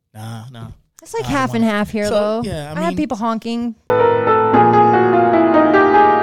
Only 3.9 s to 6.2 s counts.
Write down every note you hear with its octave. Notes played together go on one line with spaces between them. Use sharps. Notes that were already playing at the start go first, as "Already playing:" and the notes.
Already playing: A2 A4 B4
A#4
A4
A#2 F3 G#4
G#4
F#4
F4
E4
D#4
G4
G#4